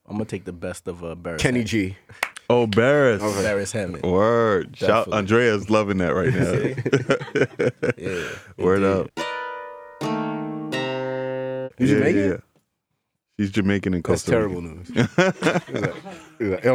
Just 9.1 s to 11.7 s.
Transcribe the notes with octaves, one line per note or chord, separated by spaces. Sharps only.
A#4 B4 D5 D#5
D#3 A3 A#3
C3 E5 A#5